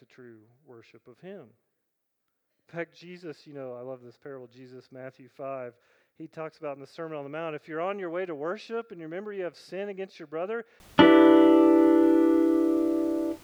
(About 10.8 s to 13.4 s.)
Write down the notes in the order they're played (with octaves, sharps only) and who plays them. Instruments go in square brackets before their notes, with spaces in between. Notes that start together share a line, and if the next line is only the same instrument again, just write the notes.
[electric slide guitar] D4 E4 G4 B4